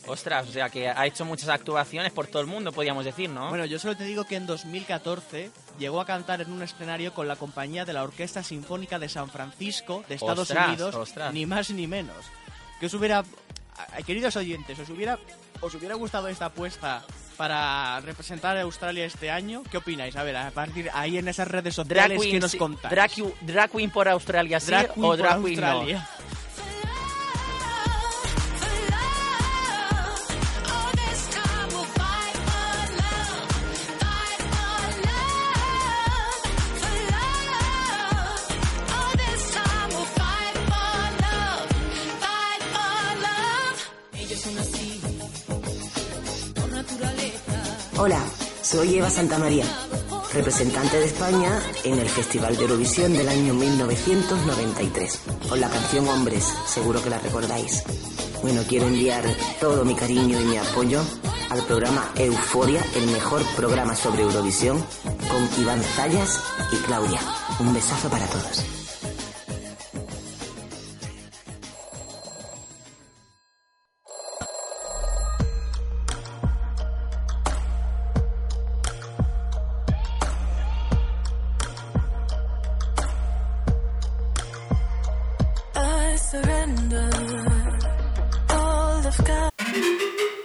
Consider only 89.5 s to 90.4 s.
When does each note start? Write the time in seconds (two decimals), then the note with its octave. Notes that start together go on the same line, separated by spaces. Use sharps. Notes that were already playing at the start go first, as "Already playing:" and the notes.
89.59 G#3
89.65 A#3
89.73 G4
89.81 F4
89.99 G4
90.18 G#4